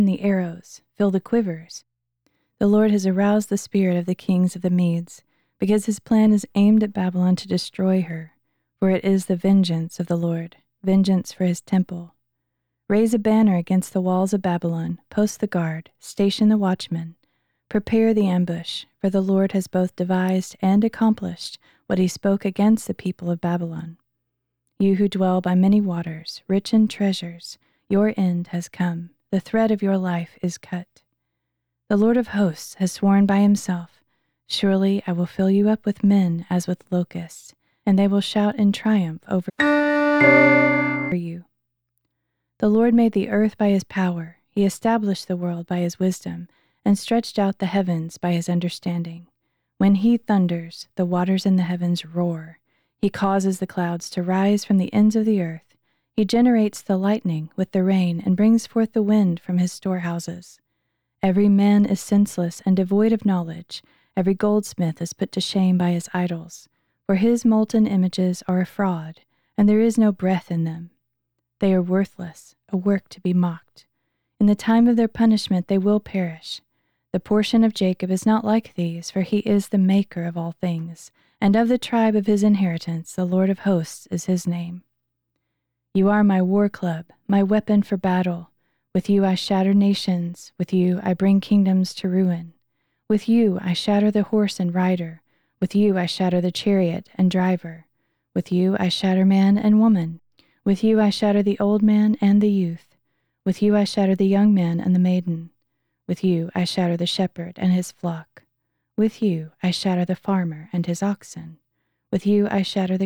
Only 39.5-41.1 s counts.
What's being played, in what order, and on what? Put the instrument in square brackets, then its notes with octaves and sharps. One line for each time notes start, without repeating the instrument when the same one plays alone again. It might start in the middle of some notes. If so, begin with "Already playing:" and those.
[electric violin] D4 [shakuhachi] D5 [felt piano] A#6
[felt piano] C3 C#4 [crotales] C7